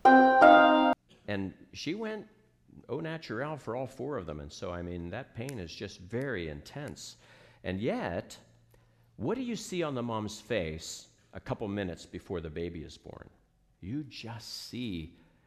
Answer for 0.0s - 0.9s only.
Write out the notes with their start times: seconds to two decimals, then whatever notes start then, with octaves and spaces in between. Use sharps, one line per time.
0.05 C4 G5
0.41 D#4 F5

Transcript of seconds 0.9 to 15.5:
and she went au naturel for all four of them. And so, I mean, that pain is just very intense. And yet, what do you see on the mom's face a couple minutes before the baby is born? You just see